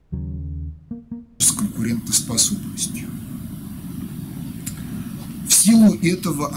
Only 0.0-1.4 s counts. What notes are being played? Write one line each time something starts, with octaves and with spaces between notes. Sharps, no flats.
D#2 C#3 F#3
A#3
A#3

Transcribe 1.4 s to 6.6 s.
с конкурентоспособностью. Силу этого